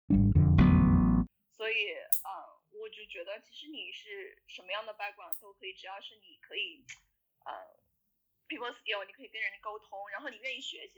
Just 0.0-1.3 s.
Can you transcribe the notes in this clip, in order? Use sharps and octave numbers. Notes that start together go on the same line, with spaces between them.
G#1 G3 D4
E1 F2 D3
A1 F#3 B3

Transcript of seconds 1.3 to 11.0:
所以，啊，我就觉得其实你是什么样的 background 都可以，只要是你可以，呃，people skill，你可以跟人家沟通，然后你愿意学习。